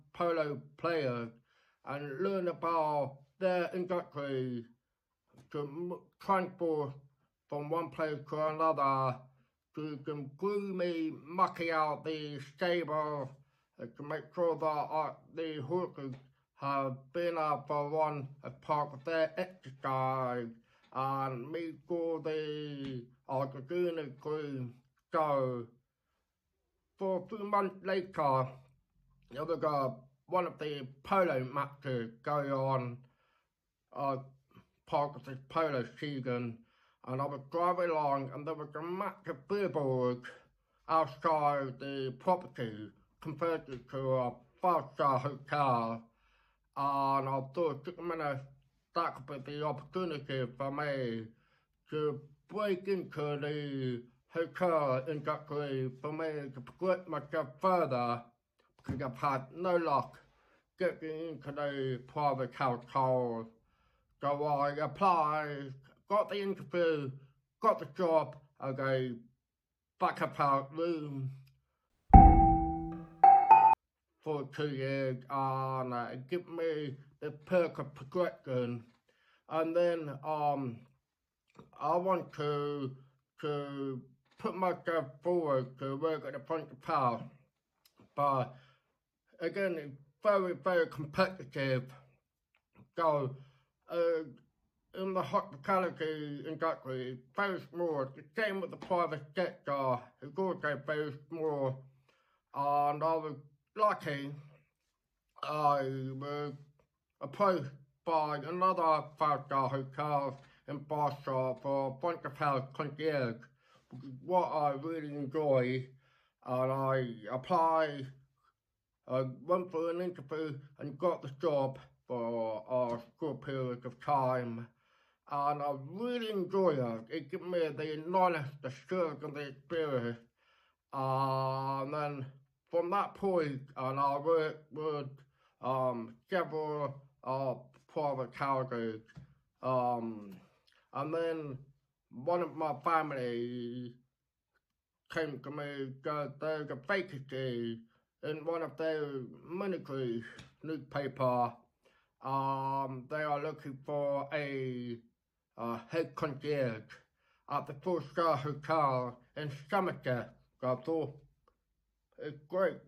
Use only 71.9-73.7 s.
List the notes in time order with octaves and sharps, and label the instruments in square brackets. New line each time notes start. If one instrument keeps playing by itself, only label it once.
[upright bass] E3 [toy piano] G5
[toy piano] G5
A5